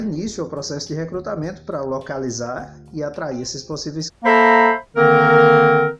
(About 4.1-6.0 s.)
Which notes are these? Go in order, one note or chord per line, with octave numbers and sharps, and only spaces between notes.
A#3 A4 C5 E5 A#5 B5
D3 D#3 A#3 C4 A#4